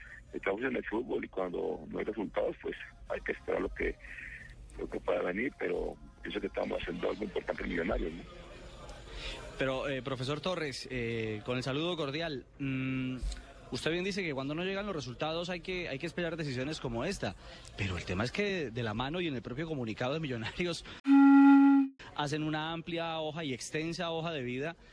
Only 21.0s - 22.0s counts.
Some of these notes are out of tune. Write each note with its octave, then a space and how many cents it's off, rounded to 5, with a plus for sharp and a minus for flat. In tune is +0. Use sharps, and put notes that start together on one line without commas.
C#4 +0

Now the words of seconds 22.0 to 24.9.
hacen una amplia hoja y extensa hoja de vida